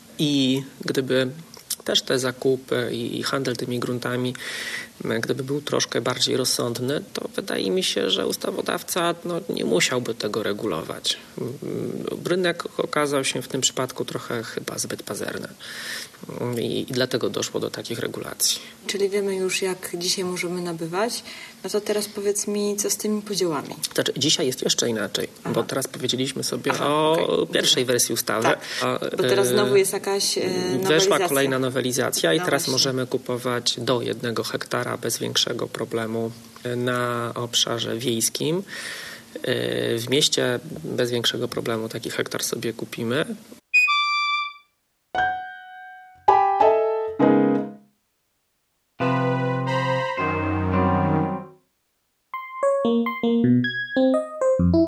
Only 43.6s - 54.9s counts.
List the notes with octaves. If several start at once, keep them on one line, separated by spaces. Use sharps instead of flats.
D#7
D6
F#5 G6
G4 G5 G#5 B5
A4 D#5 E5 G#5 A5
C#3 G#3 A#3 B3 D#4 G#4
C3 F3 B4
C5 A#5 B5
F#2 D#3 C5
F#3 G3 C4
C6
C#5
A#3
C6
A#3
B2
G#6
C4
D#5
C5
F2
E4